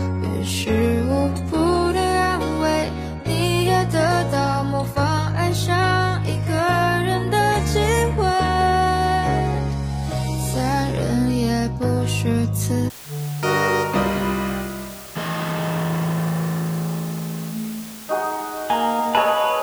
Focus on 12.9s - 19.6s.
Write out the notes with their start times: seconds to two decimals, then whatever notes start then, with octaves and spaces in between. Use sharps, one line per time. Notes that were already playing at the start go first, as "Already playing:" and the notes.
13.04 D3
13.43 G2 F#4 A#4 D#5
13.93 C2 G3 F4 D5 D#5 B5
15.16 E3 A3 G#4 D#5
18.09 D#4 F#4 G#4
18.70 A#3 G#5 A#5
19.15 G#4 B4 C#5 D#5 E5 G#5 A5